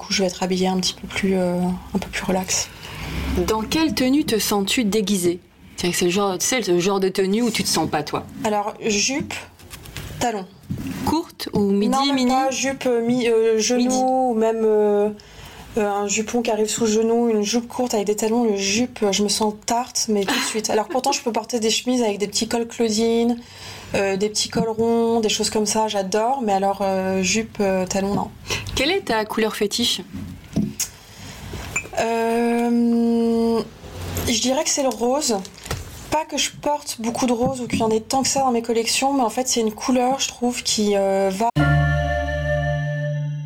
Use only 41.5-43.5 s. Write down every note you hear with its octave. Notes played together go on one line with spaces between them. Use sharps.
D2 D3 C#4 D5 F5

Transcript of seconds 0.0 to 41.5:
coup je vais être habillée un petit peu plus, un peu plus relax. Dans quelle tenue te sens-tu déguisée? C'est le genre, tu sais, le genre de tenue où tu te sens pas toi. Alors jupe, talon. Courte ou midi, non, même mini pas jupe, euh, mi, euh, genou Midi. ou même euh, un jupon qui arrive sous le genou, une jupe courte avec des talons. Le jupe, je me sens tarte, mais tout de suite. Alors pourtant, je peux porter des chemises avec des petits cols Claudine, euh, des petits cols ronds, des choses comme ça. J'adore, mais alors jupe, talon, non. Quelle est ta couleur fétiche? Je dirais que c'est le rose. Pas que je porte beaucoup de rose ou qu'il y en ait tant que ça dans mes collections, mais en fait c'est une couleur, je trouve, qui euh, va